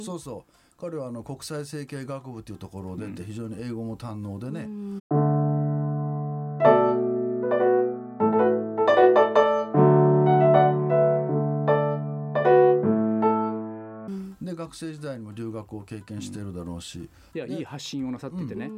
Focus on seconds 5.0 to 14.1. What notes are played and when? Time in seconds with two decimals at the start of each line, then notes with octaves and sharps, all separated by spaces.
5.11 D3 A3
6.60 E5
6.65 B2 A3 A4 D5
7.43 B4
7.51 D5
7.60 F#4 B4
8.20 A2 E3 A3 A4
8.33 A4
8.39 F#4 B4
8.78 A4
8.88 D5
8.97 F#4 B4
9.16 A4 D5
9.35 A4 D5
9.74 D3 F#3 A3
10.26 F#5
10.40 E5
10.54 D5 F#5
10.90 B4 E5
11.29 D3 A3
11.68 A4 D5
12.35 D5
12.45 F#4 B4
12.83 A2 A3
13.22 A4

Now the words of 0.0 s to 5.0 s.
そうそう。彼はあの国際整形学部というところを出て非常に英語も堪能でね、